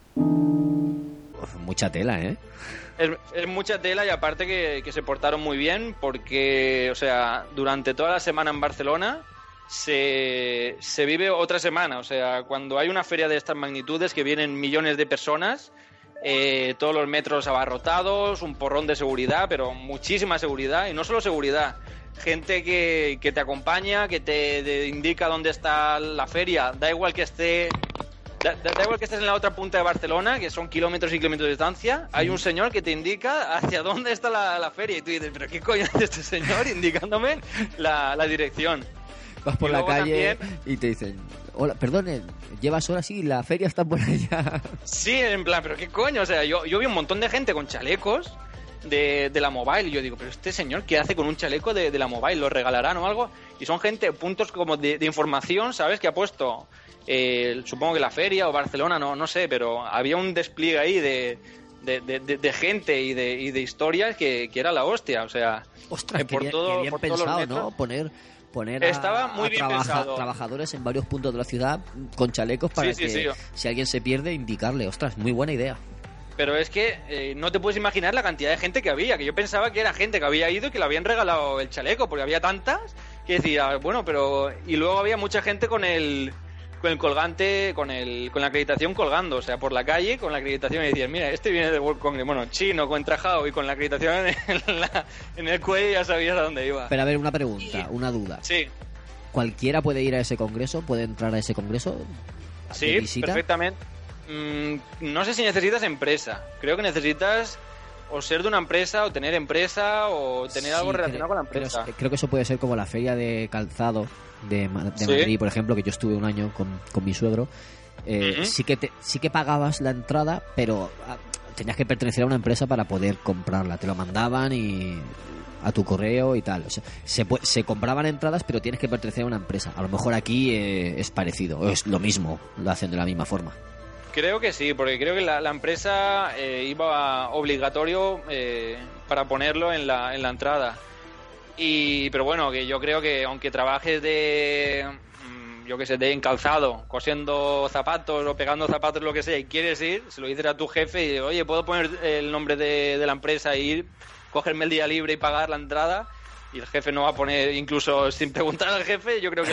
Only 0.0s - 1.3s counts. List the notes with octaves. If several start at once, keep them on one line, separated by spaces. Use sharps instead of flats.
D3 E3 D4 D#4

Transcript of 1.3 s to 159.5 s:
mucha tela, ¿eh? Es, es mucha tela y aparte que, que se portaron muy bien porque, o sea, durante toda la semana en Barcelona se, se vive otra semana. O sea, cuando hay una feria de estas magnitudes que vienen millones de personas, eh, todos los metros abarrotados, un porrón de seguridad, pero muchísima seguridad y no solo seguridad. Gente que, que te acompaña, que te, te indica dónde está la feria. Da igual que esté Da, da- igual que estés en la otra punta de Barcelona, que son kilómetros y kilómetros de distancia, hay un señor que te indica hacia dónde está la, la feria. Y tú dices, ¿pero qué coño hace este señor indicándome la, la dirección? Vas por Y la calle también- y te dicen, hola, perdone, llevas horas sí, la feria está por allá. Sí, en plan, ¿pero qué coño? O sea, yo, yo vi un montón de gente con chalecos de, de la mobile y yo digo, ¿pero este señor qué hace con un chaleco de, de la mobile? ¿Lo regalarán o algo? Y son gente, puntos como de, de información, ¿sabes? Que ha puesto, eh, supongo que la feria o Barcelona, no, no sé, pero había un despliegue ahí de, de, gente y de, y de historias que, que era la hostia, o sea... Ostras, eh, qué por bien, todo- qué bien por todos los pensado. ¿no? Poner, poner a, Estaba muy a bien pensado. trabajadores en varios puntos de la ciudad con chalecos para sí, que sí. si alguien se pierde, indicarle. Ostras, muy buena idea. Pero es que eh, no te puedes imaginar la cantidad de gente que había, que yo pensaba que era gente que había ido y que le habían regalado el chaleco, porque había tantas que decía, bueno, pero... Y luego había mucha gente con el con el colgante, con el con la acreditación colgando, o sea, por la calle con la acreditación y decían, mira, este viene de World Congress, bueno, chino, con trajado y con la acreditación en, la- en el cuello ya sabías a dónde iba. Pero a ver, una pregunta, una duda. Sí, ¿Cualquiera puede ir a ese congreso? ¿Puede entrar a ese congreso? ¿De sí, visita? perfectamente. Mm, no sé si necesitas empresa, creo que necesitas o ser de una empresa o tener empresa o tener Sí, algo creo- relacionado con la empresa. Creo, que eso puede ser como la feria de calzado de, Sí. Madrid, por ejemplo, que yo estuve un año con, con mi suegro. Eh, sí, que te- sí que pagabas la entrada, pero ah, tenías que pertenecer a una empresa para poder comprarla. Te lo mandaban y a tu correo y tal. O sea, se, se compraban entradas, pero tienes que pertenecer a una empresa. A lo mejor aquí eh, es parecido, o es lo mismo, lo hacen de la misma forma. Creo que sí, porque creo que la, la empresa eh, iba obligatorio eh, para ponerlo en la, en la entrada. Y, pero bueno, que yo creo que aunque trabajes de, mm, yo que sé, de encalzado, cosiendo zapatos o pegando zapatos, lo que sea, y quieres ir, se lo dices a tu jefe y oye, ¿puedo poner el nombre de, de la empresa e ir, cogerme el día libre y pagar la entrada? Y el jefe no va a poner, incluso sin preguntar al jefe, yo creo que